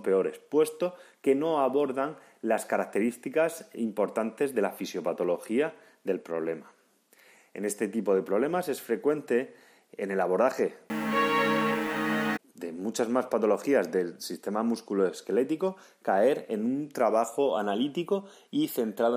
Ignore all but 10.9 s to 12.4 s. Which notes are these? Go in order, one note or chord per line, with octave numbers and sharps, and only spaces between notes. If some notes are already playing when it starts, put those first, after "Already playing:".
Already playing: D#3 A3 C#4
A#4 C#5
D#5 F#5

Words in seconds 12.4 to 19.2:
de muchas más patologías del sistema musculoesquelético caer en un trabajo analítico y centrado